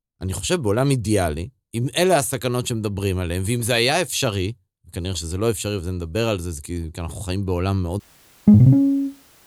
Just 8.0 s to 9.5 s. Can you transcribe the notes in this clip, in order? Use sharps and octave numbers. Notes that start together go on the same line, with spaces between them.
G#3
G#2
B2
C3
C#4